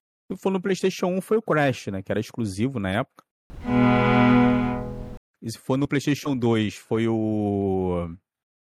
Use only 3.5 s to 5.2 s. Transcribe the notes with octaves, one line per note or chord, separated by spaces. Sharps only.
B2 G#3 B3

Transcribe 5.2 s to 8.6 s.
E se for no PlayStation 2 foi o